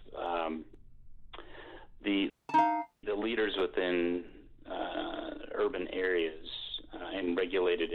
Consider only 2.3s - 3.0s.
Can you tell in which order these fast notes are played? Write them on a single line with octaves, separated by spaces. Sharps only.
A5 D#4 F5